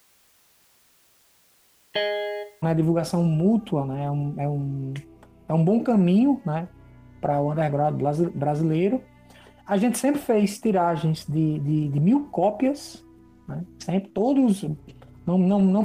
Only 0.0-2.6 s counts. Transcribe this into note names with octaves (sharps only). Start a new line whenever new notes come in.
G#4 D#5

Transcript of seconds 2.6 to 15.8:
né, a divulgação mútua, né, é um, é um, é um bom caminho, né, para o underground brasileiro. A gente sempre fez tiragens de, de, de mil cópias, né, sempre todos, não, não, não